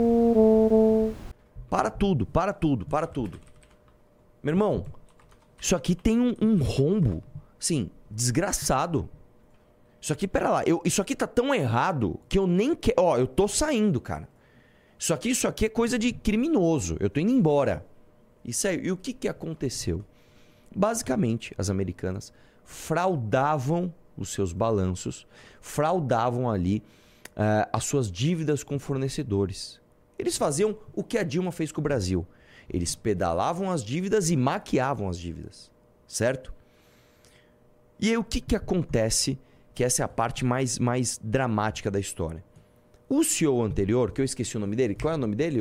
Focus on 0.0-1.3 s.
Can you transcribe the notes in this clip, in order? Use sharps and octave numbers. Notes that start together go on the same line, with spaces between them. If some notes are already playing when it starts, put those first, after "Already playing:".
Already playing: A#3
A3
A3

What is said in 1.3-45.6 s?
Para tudo, para tudo, para tudo." Meu irmão, isso aqui tem um, um rombo, assim, desgraçado. Isso aqui, pera lá, eu, isso aqui tá tão errado que eu nem quero. Ó, eu tô saindo, cara. Isso aqui, isso aqui é coisa de criminoso. Eu tô indo embora. Isso aí. E o que, que aconteceu? Basicamente, as americanas fraudavam os seus balanços, fraudavam ali eh, as suas dívidas com fornecedores. Eles faziam o que a Dilma fez com o Brasil. Eles pedalavam as dívidas e maquiavam as dívidas. Certo? E aí o que, que acontece? Que essa é a parte mais, mais dramática da história. O CEO anterior, que eu esqueci o nome dele, qual é o nome dele?